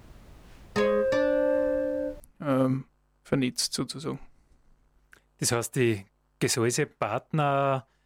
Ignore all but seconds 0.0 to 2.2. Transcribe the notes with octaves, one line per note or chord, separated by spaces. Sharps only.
G#3 C5 C#5
D4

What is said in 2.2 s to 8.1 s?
ähm, vernetzt sozusagen. Das heißt, die Gesäusepartner,